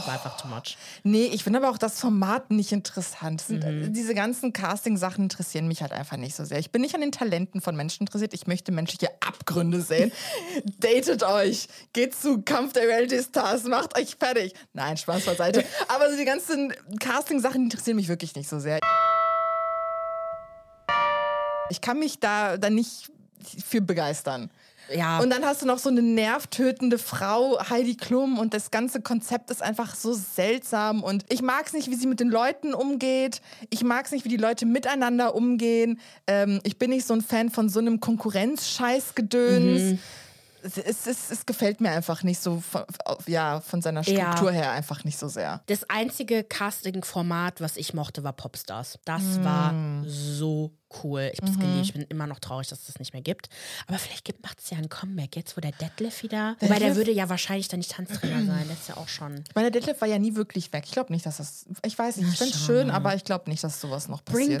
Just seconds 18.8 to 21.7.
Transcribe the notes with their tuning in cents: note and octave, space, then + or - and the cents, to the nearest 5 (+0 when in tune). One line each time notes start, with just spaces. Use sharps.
E5 +0 C#6 +0
D5 +0 F5 +0 A#5 +35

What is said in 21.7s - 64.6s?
Ich kann mich da, da nicht für begeistern. Ja. Und dann hast du noch so eine nervtötende Frau, Heidi Klum, und das ganze Konzept ist einfach so seltsam. Und ich mag es nicht, wie sie mit den Leuten umgeht. Ich mag es nicht, wie die Leute miteinander umgehen. Ähm, ich bin nicht so ein Fan von so einem Konkurrenz-Scheiß-Gedöns. Es, es, es, es gefällt mir einfach nicht so von, ja, von seiner Ja. Struktur her einfach nicht so sehr. Das einzige Casting-Format, was ich mochte, war Popstars. Das war so cool. Ich hab's geliebt. Ich bin immer noch traurig, dass es das nicht mehr gibt. Aber vielleicht gibt macht's ja ein Comeback jetzt, wo der Detlef wieder. Wobei der Detlef? würde ja wahrscheinlich dann nicht Tanztrainer sein. Der ist ja auch schon. Ich meine, Detlef war ja nie wirklich weg. Ich glaube nicht, dass das. Ich weiß nicht, ich finde es schön, mal. aber ich glaube nicht, dass sowas noch Bring passiert.